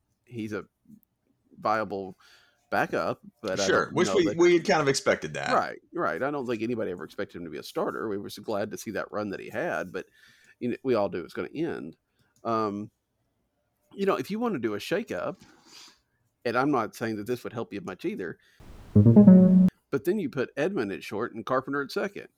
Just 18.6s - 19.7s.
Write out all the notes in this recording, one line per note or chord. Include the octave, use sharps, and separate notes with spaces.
G#2
A#2
G#3
F#3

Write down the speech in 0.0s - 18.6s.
he's a viable backup. But sure, which we that- we had kind of expected that. right, right. I don't think anybody ever expected him to be a starter. We were so glad to see that run that he had, but you know, we all knew it was going to end. Um, you know, if you want to do a shakeup, and I'm not saying that this would help you much either,